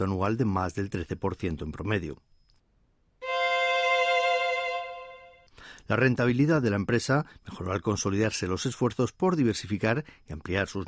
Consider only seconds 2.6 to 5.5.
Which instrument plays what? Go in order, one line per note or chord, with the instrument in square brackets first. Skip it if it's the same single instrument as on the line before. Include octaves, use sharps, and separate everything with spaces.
[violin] C5 F5